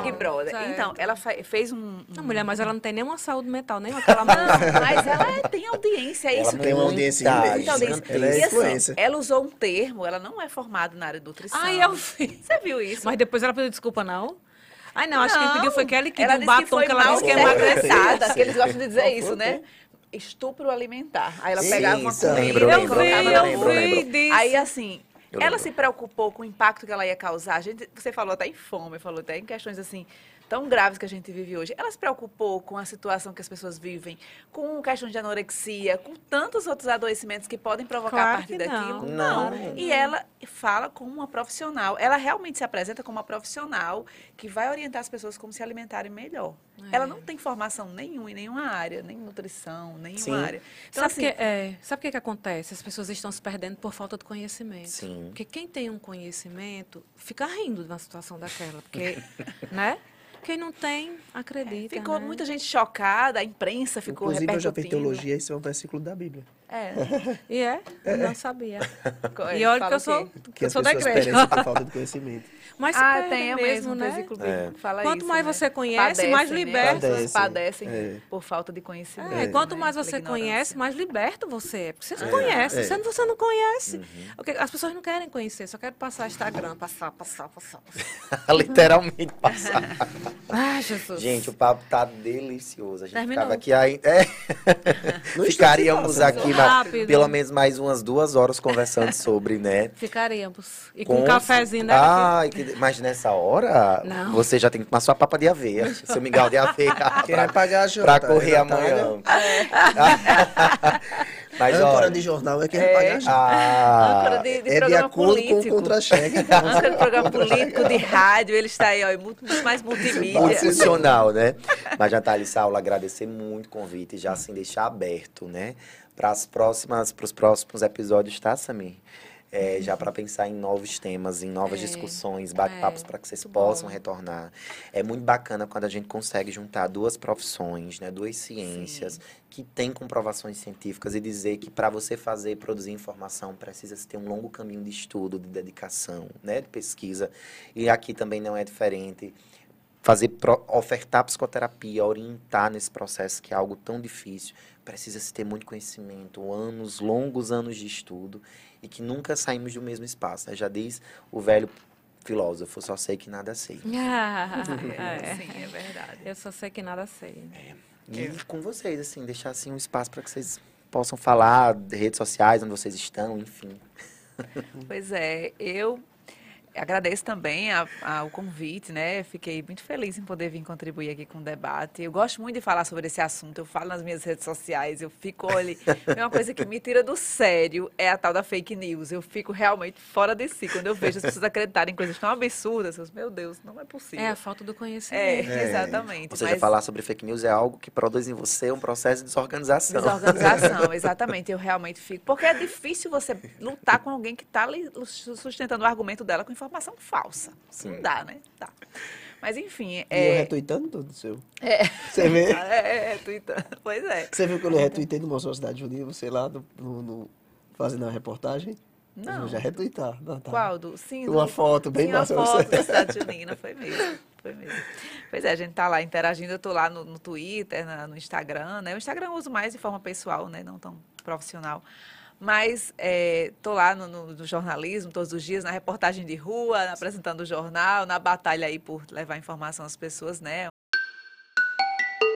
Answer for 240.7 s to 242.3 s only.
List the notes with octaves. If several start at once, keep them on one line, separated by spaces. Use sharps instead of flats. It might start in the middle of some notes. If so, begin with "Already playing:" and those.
G6
F#6
G5
B6
A4